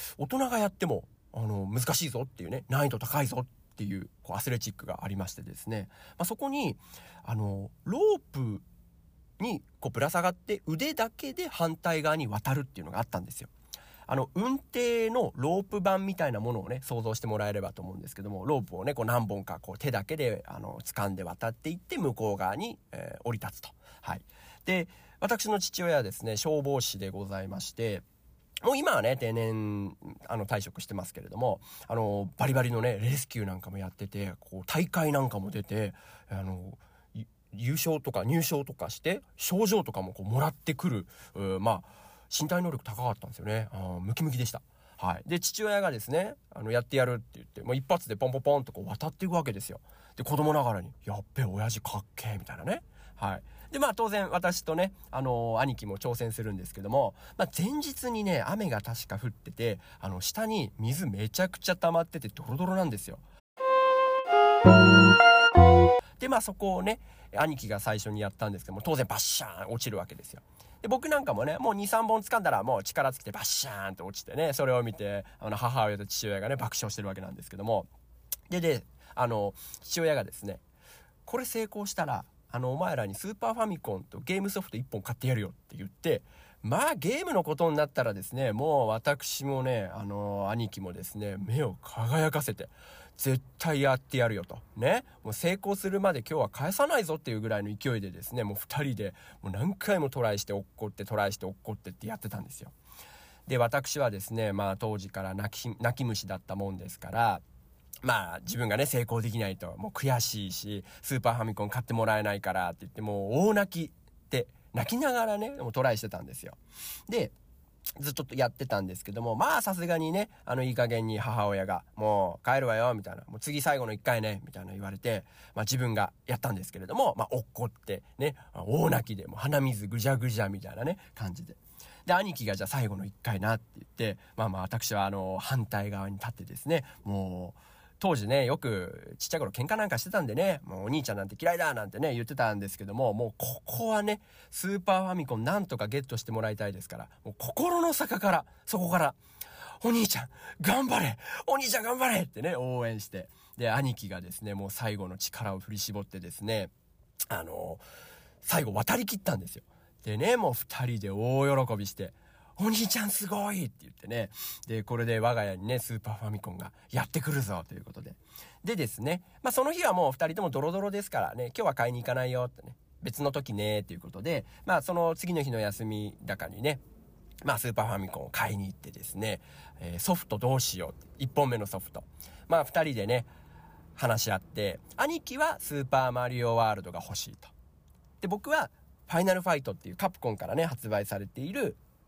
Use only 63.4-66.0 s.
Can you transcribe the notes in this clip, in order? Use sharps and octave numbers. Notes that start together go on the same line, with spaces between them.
C5
G#4 F5
G#2 F#3 E4 A#4 F6
F5
F2 F4 B4 F#5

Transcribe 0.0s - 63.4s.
大人がやっても、あの、難しいぞっていうね、難易度高いぞっていう、こう、アスレチックがありましてですね、まあ、そこに、あの、ロープに、こう、ぶら下がって腕だけで反対側に渡るっていうのがあったんですよ。あの、運転のロープ板みたいなものをね、想像してもらえればと思うんですけども、ロープをね、こう何本かこう手だけで、あの、掴んで渡っていって向こう側に、えー、降り立つと。はい。で、私の父親はですね、消防士でございまして、もう今はね、定年、あの、退職してますけれども、あの、バリバリのね、レスキューなんかもやってて、こう、大会なんかも出て、あの、優勝とか入賞とかして、賞状とかもこうもらってくる、まあ、身体能力高かったんですよね。ムキムキでした。はい。で、父親がですね、あの、やってやるって言って、もう一発でポンポンポンとこう渡っていくわけですよ。で、子供ながらに、やっべえ、親父かっけえ、みたいなね。はい。で、まあ当然私とね、あのー、兄貴も挑戦するんですけども、まあ前日にね、雨が確か降ってて、あの、下に水めちゃくちゃ溜まっててドロドロなんですよ。